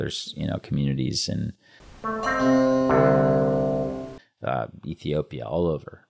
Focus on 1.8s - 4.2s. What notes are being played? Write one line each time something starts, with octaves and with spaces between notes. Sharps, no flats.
A3
C4 D5 D#5 F5
C3
C2 D3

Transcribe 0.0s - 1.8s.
There's you know communities in